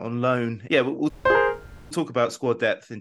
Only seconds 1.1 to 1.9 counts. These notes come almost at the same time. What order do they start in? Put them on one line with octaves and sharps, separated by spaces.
C5 G#4 A#4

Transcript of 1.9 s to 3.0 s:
talk about squad depth in